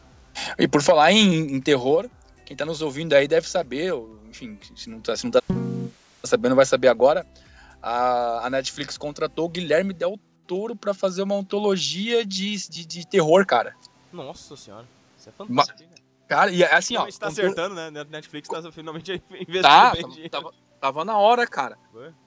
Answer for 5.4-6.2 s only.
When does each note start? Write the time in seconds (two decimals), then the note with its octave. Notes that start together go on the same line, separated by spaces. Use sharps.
5.50 F#3
5.52 C3
5.55 A#3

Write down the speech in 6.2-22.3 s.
sabendo, vai saber agora. A, a Netflix contratou o Guilherme Del Toro para fazer uma antologia de, de, de, terror, cara. Nossa senhora, isso é fantástico. Cara, e assim, ó. tá acertando, né? Netflix tá finalmente investindo tá. Tava, tava na hora, cara.